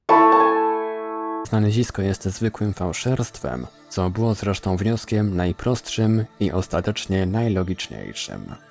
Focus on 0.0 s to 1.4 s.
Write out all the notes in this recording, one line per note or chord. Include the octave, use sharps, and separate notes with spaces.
A3 E4 A5
A5
G#5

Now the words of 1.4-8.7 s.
znalezisko jest zwykłym fałszerstwem, co było zresztą wnioskiem najprostszym i ostatecznie najlogiczniejszym.